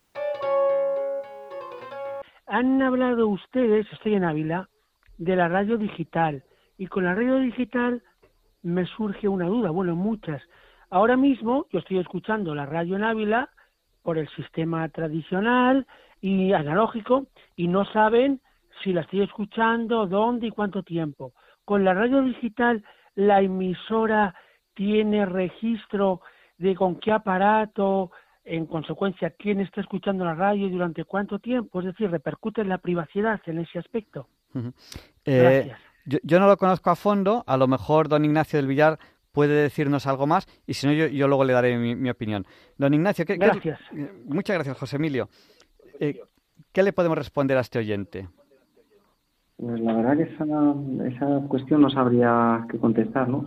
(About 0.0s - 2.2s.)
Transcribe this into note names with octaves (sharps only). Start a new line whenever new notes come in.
C#4 D4 D5
D5
F3 C#4 C#5
F3
G#3
C#4
F3 C#5
C5
B4
A#3
C4 C5
C#4 C#5
A2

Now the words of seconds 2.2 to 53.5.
Han hablado ustedes, estoy en Ávila, de la radio digital. Y con la radio digital me surge una duda, bueno, muchas. Ahora mismo yo estoy escuchando la radio en Ávila por el sistema tradicional y analógico y no saben si la estoy escuchando, dónde y cuánto tiempo. Con la radio digital, la emisora tiene registro de con qué aparato, en consecuencia, quién está escuchando la radio y durante cuánto tiempo, es decir, repercute en la privacidad en ese aspecto. Eh, Yo, no lo conozco a fondo, a lo mejor don Ignacio del Villar puede decirnos algo más y si no yo, luego le daré mi, opinión. Don Ignacio, ¿qué, gracias. muchas gracias, José Emilio. Eh, ¿Qué le podemos responder a este oyente? Pues la verdad que esa, esa cuestión no sabría qué contestar, ¿no?